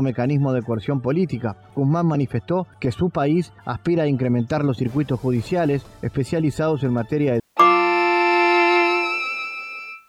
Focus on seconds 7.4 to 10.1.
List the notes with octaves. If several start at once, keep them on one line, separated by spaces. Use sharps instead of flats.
F4 A5 D6 E6 D7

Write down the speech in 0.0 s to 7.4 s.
mecanismo de coerción política. Guzmán manifestó que su país aspira a incrementar los circuitos judiciales especializados en materia de